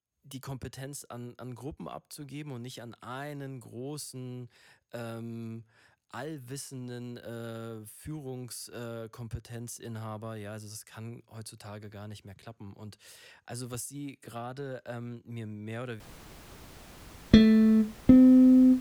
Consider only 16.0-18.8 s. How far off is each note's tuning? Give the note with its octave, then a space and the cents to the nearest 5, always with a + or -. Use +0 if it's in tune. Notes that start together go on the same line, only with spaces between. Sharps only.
A3 -5
C4 -35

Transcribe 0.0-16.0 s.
die Kompetenz an, an Gruppen abzugeben und nicht an einen großen ähm, allwissenden äh, Führungskompetenzinhaber. Ja, also das kann heutzutage gar nicht mehr klappen. Und also was Sie gerade ähm, mir mehr oder